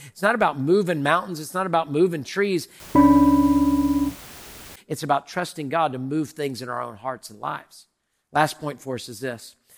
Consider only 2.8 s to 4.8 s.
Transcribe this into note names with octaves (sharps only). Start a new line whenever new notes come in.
C#2 C#4 D4 B5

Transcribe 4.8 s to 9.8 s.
It's about trusting God to move things in our own hearts and lives. Last point for us is this.